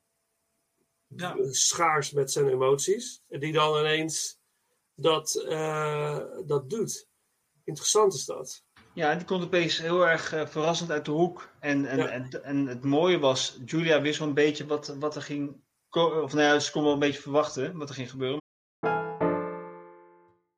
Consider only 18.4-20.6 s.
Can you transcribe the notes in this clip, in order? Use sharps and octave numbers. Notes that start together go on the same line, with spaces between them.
E3 A4 F5 G#5 F6
F3 D4 A4 D#5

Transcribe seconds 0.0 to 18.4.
Ja. schaars met zijn emoties. En die dan ineens dat, eh, dat doet. Interessant is dat. Ja, die komt opeens heel erg eh, verrassend uit de hoek. En, en, Ja. en, en het mooie was, Julia wist wel een beetje wat, wat er ging ko- Of nou ja, ze kon wel een beetje verwachten wat er ging gebeuren.